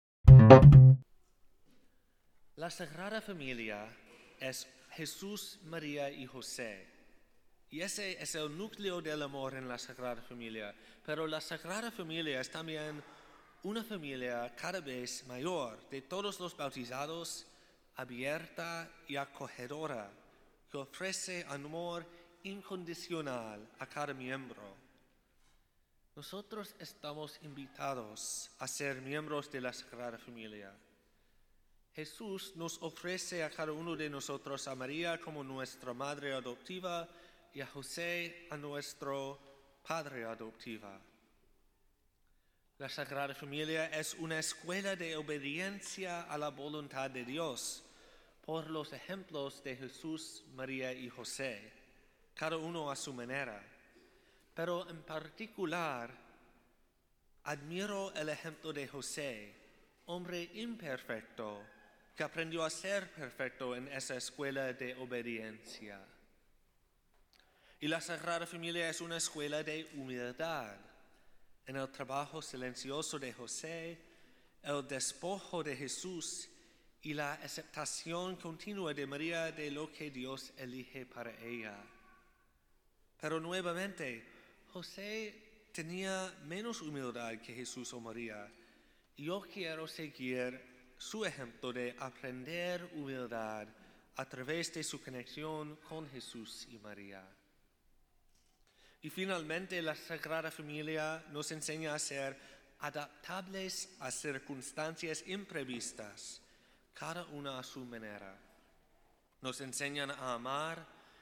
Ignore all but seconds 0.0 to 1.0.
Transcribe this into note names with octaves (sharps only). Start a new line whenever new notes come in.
C3
A2
C3
D3
C3